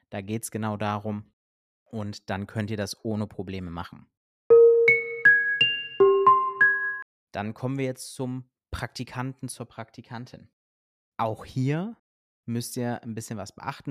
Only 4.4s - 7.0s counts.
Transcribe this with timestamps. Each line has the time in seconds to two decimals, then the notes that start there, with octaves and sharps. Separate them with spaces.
4.50 A#4
4.88 C#7
5.25 G#6
5.61 F7
6.00 G4
6.27 C6
6.61 G#6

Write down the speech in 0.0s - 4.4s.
Da geht es genau darum. Und dann könnt ihr das ohne Probleme machen.